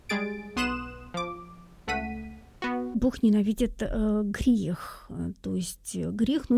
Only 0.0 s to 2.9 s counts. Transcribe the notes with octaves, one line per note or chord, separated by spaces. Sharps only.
G3 G#3 G#4 A6 D7
B1 B3 C6 D#6 F#6 E7
F3 D6
C#2 A3 F#5 B6 D#7
B3 F#4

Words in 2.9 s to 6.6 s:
Бог ненавидит э, грех, то есть грех, но